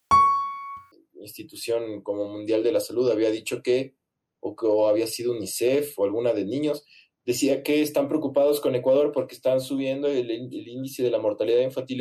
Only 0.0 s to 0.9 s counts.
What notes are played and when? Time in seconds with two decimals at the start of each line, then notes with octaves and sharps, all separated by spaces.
0.11 C#6